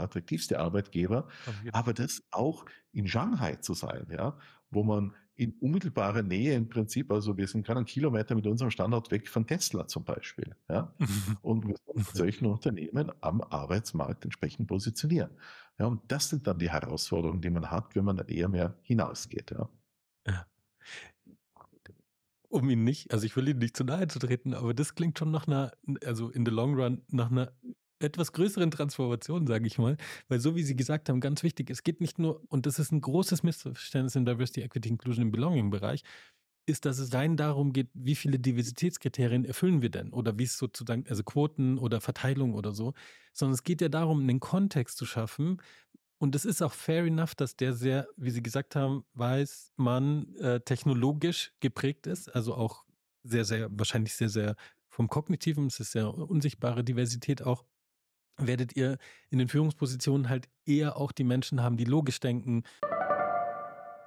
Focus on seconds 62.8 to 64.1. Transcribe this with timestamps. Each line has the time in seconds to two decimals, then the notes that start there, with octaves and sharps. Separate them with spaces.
62.83 D5
62.92 E5
63.01 F#5
63.10 D5
63.19 F5